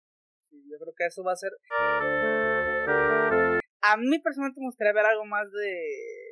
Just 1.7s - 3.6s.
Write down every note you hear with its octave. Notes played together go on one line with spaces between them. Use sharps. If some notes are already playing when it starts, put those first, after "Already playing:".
Already playing: A#4 D5
D2
D3 A4 C5
A3
D2
D2
D3 G4 A#4
A3
F2 F4 A4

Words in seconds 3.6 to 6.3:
A mí personalmente me gustaría ver algo más de.